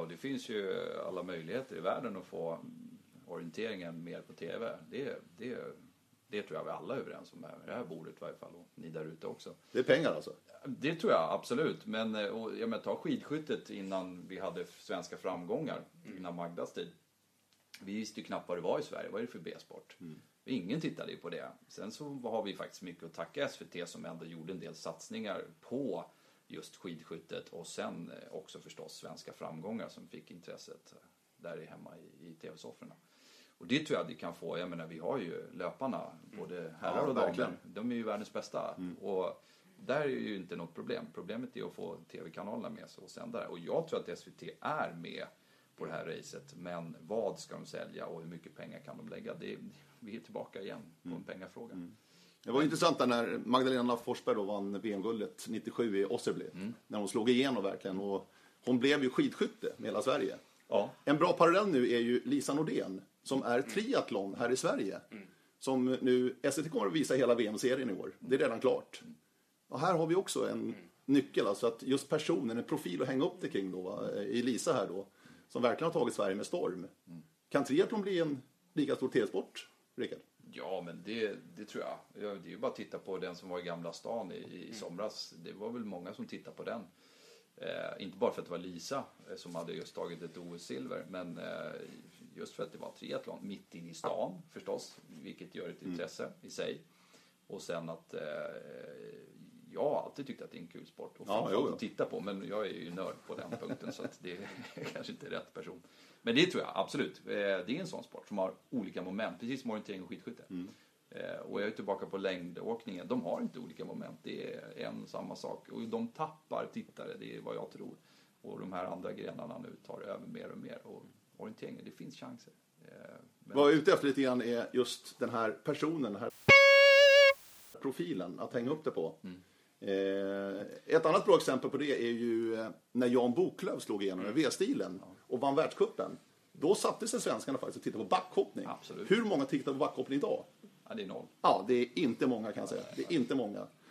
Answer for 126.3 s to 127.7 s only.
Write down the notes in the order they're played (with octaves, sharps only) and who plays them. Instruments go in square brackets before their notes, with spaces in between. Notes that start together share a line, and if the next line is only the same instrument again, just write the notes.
[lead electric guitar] C#5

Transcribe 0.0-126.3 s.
Och det finns ju alla möjligheter i världen att få orienteringen mer på TV. Det, det, det tror jag vi alla är överens om här, det här bordet i varje fall. Och ni där ute också. Det är pengar alltså. Det tror jag absolut. Men eh, och, jag menar, ta skidskyttet innan vi hade svenska framgångar. Innan Magdas tid. Vi visste ju knappt vad det var i Sverige. Vad är det för B-sport? Ingen tittade ju på det. Sen så har vi faktiskt mycket att tacka SVT som ändå gjorde en del satsningar på just skidskyttet och sen eh, också förstås svenska framgångar som fick intresset eh, där hemma i, i TV-sofforna. Och det tror jag vi kan få. Jag menar vi har ju löparna, både herrar och damer. De är ju världens bästa. Och där är ju inte något problem. Problemet är att få TV-kanalerna med sig och sända det. Och jag tror att SVT är med på det här racet. Men vad ska de sälja och hur mycket pengar kan de lägga? Det, vi är tillbaka igen på en pengafråga. Det var intressant där när Magdalena Forsberg då vann VM-guldet 97 i Osserby. När hon slog igenom verkligen. Och hon blev ju skidskytte med hela Sverige. Ja. En bra parallell nu är ju Lisa Nordén som är triathlon här i Sverige. Som nu, SVT kommer att visa hela VM-serien i år. Det är redan klart. Och här har vi också en nyckel, alltså att just personen, en profil att hänga upp det kring då, va, i Lisa här då. Som verkligen har tagit Sverige med storm. Kan triathlon bli en lika stor TV-sport, Rickard? Ja, men det, det tror jag. Ja, Det är ju bara att titta på den som var i Gamla stan i, i somras. Det var väl många som tittade på den. Eh, inte bara för att det var Lisa eh, som hade just tagit ett OS-silver, men eh, just för att det var triathlon mitt inne i stan förstås, vilket gör ett intresse i sig. Och sen att eh, jag har alltid tyckt att det är en kul sport och Ja, jo, jo. att titta på, men jag är ju nörd på den punkten så att det är kanske inte rätt person. Men det tror jag absolut. Eh, Det är en sån sport som har olika moment, precis som orientering och skidskytte. Eh, Och jag är tillbaka på längdåkningen. De har inte olika moment. Det är en samma sak. Och de tappar tittare, det är vad jag tror. Och de här andra grenarna nu tar över mer och mer. Och orienteringen, det finns chanser. Eh, men- Vad jag är ute efter lite grann är just den här personen, den här